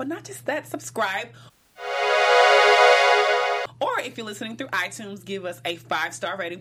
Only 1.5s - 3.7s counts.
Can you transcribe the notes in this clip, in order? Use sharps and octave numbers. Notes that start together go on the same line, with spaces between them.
G#4 B4 C#5 D#5 F5 F#5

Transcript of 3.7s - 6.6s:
Or if you're listening through iTunes, give us a five star rating.